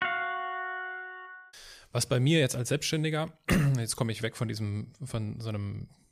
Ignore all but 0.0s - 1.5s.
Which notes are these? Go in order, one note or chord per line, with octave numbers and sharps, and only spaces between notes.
F#4 F5